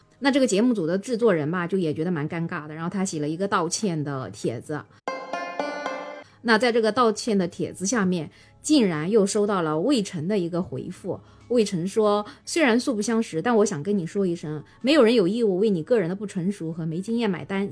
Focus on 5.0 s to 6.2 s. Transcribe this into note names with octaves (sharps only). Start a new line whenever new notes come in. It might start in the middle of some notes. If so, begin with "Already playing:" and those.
C5
F4
D4
C5